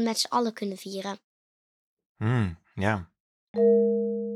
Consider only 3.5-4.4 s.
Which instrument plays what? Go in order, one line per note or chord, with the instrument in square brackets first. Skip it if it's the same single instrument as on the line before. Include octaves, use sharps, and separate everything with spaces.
[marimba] G#3 A#4 E5